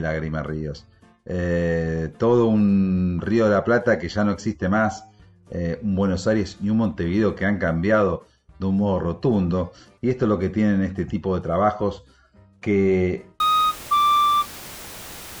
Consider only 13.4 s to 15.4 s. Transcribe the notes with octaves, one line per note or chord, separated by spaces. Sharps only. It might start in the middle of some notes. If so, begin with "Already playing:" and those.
Already playing: D#6
D6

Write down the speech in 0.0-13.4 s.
Lágrima Ríos. Eh, todo un Río de la Plata que ya no existe más. eh, un Buenos Aires y un Montevideo que han cambiado de un modo rotundo. Y esto es lo que tienen este tipo de trabajos que